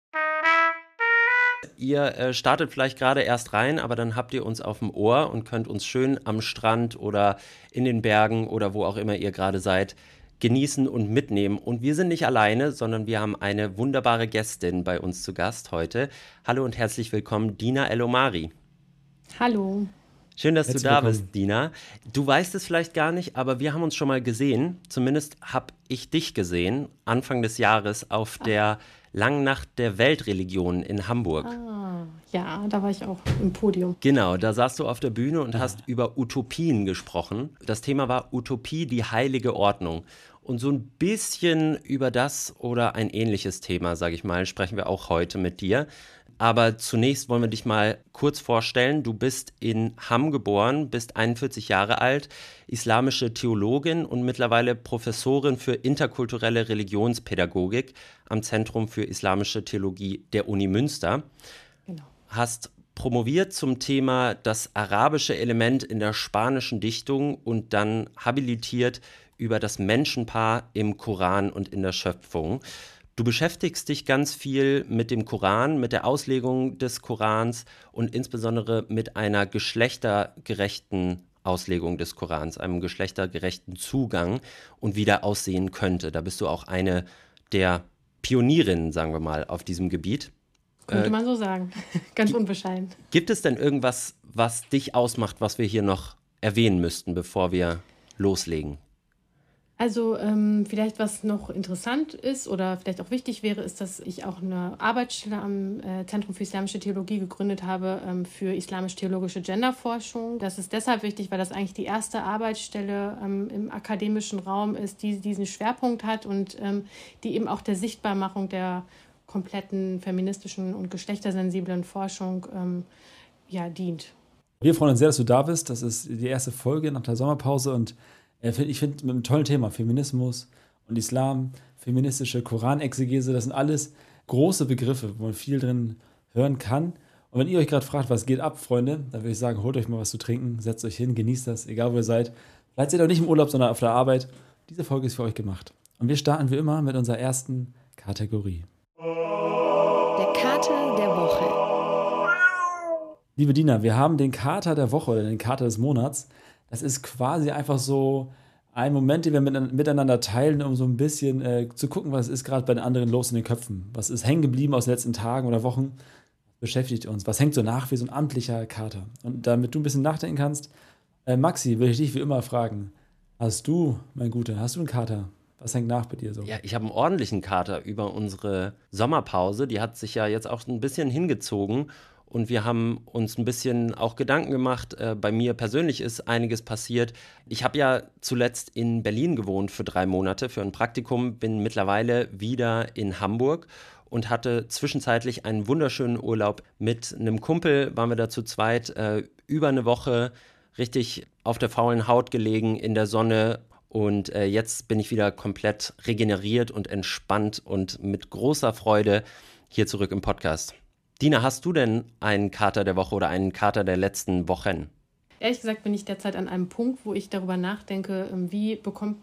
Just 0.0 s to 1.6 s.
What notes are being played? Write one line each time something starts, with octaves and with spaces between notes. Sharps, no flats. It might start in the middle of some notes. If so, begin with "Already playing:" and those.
D#4
E4
A#4
B4